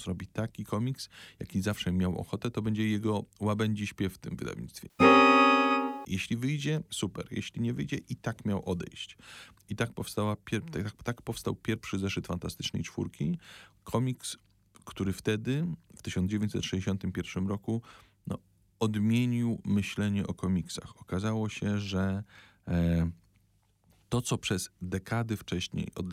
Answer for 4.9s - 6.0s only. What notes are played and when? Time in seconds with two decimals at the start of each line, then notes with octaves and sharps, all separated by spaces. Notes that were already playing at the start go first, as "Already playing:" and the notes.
5.00 C4 C#4 G4 A#4 D#6